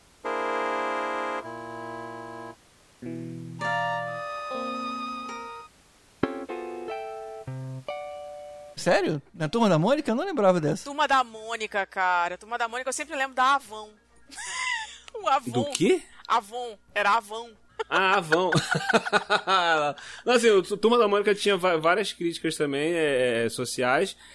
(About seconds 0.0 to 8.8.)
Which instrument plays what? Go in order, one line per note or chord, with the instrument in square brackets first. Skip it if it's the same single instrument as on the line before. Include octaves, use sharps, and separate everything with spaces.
[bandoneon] A#3 D4 E4 G#4 A#4 C5
A#2 E4
[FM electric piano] B2 E3
[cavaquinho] D5 F5 [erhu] A#5
[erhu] D#6
[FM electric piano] A#3 C4
[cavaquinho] A#4
[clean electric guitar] C4 C#4 F4 G4 A4 C#5
B3 F4 F#4 G#4 A4 C5
A4 E5 G5
C3
D5 F#5